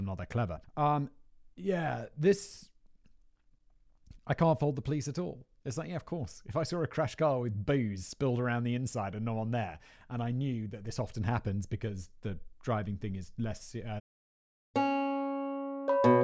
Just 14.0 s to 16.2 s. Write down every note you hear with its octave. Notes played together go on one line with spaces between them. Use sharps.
C#4
C#5 B5
B2